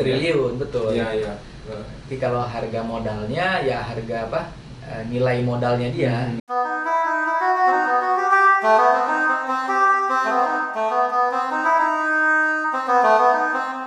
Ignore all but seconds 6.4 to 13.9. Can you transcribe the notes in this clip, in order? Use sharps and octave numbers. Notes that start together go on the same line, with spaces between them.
B3
D#4
E4
D#4
E4
F#4
F#4
C4
D#4
B3
F#4
G4
G4
A3
B3
C4
D#4
C4
C4
G4
G4
C4
A3
B3
C4
D#4
A3
B3
B3
C4
D#4
E4
D#4
C4
B3
A3
B3
D#4
C4